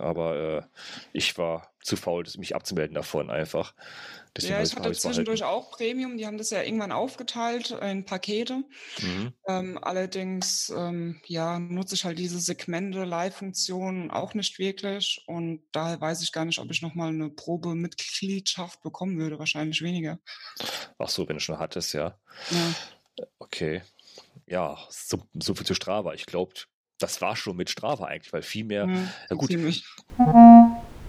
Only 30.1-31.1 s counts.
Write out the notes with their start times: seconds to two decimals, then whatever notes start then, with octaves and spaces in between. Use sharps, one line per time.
30.20 B3
30.26 D#3
30.33 A#3